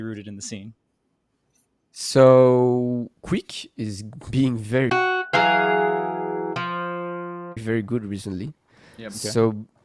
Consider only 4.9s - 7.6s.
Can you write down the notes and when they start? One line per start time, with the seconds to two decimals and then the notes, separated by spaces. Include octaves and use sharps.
4.91 F#4
5.33 E3 F#3 G#4 F5
6.56 F3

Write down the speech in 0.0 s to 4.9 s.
rooted in the scene. So Quik is being very